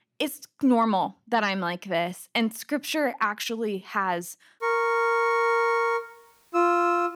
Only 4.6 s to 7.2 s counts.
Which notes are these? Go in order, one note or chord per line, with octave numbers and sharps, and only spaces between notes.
A#4 C#6
F4 E6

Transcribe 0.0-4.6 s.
it's normal that I'm like this. And scripture actually has